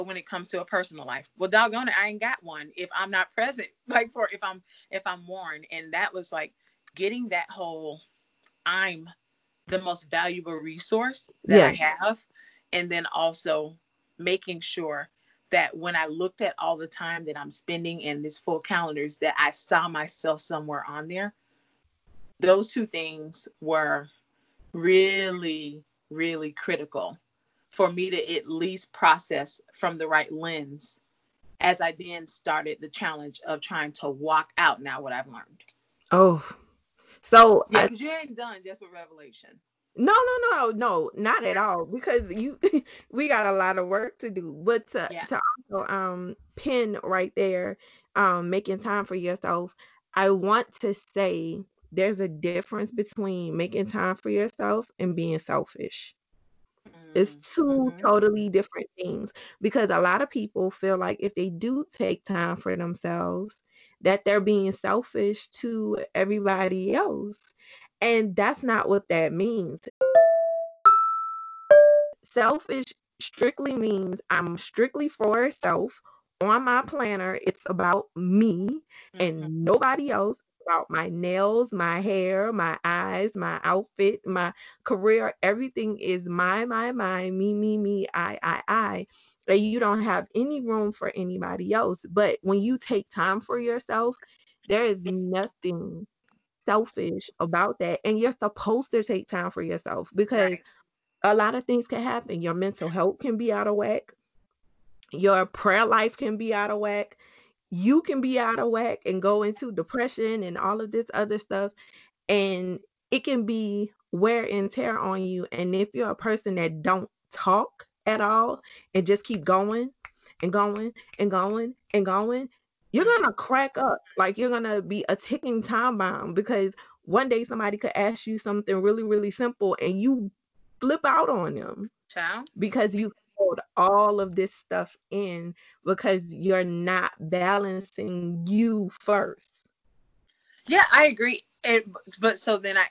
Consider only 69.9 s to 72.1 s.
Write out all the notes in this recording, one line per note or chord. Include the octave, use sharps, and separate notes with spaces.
C5
E5
E6
D5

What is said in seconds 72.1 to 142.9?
Selfish strictly means I'm strictly for self on my planner. It's about me Mhm. and nobody else. About my nails, my hair, my eyes, my outfit, my career, everything is my, my, my, me, me, me, I, I, I. And you don't have any room for anybody else. But when you take time for yourself, there is nothing selfish about that. And you're supposed to take time for yourself because Right. a lot of things can happen. Your mental health can be out of whack. Your prayer life can be out of whack. You can be out of whack and go into depression and all of this other stuff. And it can be wear and tear on you. And if you're a person that don't talk at all and just keep going and going and going and going, you're gonna crack up. Like you're gonna be a ticking time bomb because one day somebody could ask you something really, really simple and you flip out on them. Child. Because you hold all of this stuff in because you're not balancing you first. Yeah, I agree. It, but so then I